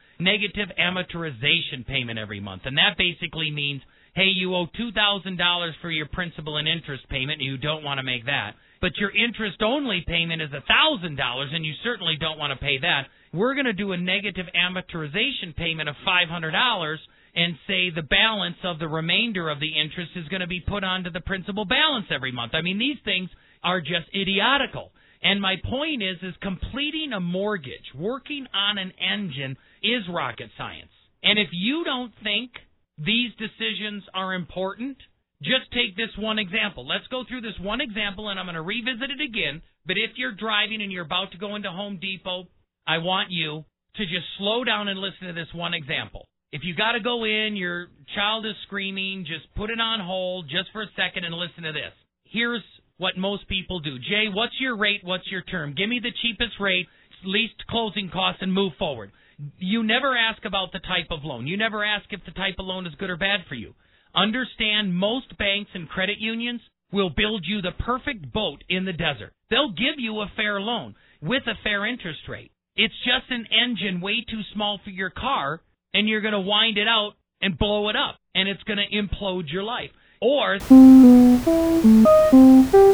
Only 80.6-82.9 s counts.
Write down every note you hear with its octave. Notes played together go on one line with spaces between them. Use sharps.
C4
B3
E4
A3
D#5
C4
G4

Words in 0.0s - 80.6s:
negative amortization payment every month. And that basically means, hey, you owe $2,000 for your principal and interest payment, and you don't want to make that. But your interest only payment is $1,000, and you certainly don't want to pay that. We're going to do a negative amortization payment of $500 and say the balance of the remainder of the interest is going to be put onto the principal balance every month. I mean, these things are just idiotical. And my point is, is completing a mortgage, working on an engine is rocket science. And if you don't think these decisions are important, just take this one example. Let's go through this one example, and I'm going to revisit it again. But if you're driving and you're about to go into Home Depot, I want you to just slow down and listen to this one example. If you got to go in, your child is screaming, just put it on hold just for a second and listen to this. Here's what most people do. Jay, what's your rate? What's your term? Give me the cheapest rate, least closing costs, and move forward. You never ask about the type of loan. You never ask if the type of loan is good or bad for you. Understand most banks and credit unions will build you the perfect boat in the desert. They'll give you a fair loan with a fair interest rate. It's just an engine way too small for your car, and you're going to wind it out and blow it up, and it's going to implode your life. Or